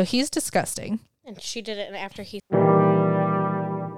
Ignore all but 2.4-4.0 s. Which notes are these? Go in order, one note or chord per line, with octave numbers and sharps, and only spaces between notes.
A#2 D#3 E3 G3